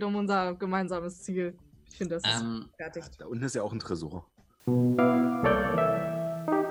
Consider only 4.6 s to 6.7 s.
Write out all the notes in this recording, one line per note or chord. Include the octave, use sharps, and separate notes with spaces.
B2
B3 E4 F5 D6
C2 A#3 A4 C#5 D5 G6
E3 E5
D#4 G4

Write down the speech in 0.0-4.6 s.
um unser gemeinsames Ziel. Ich finde, das ist Ähm, fertig. Da unten ist ja auch ein Tresor.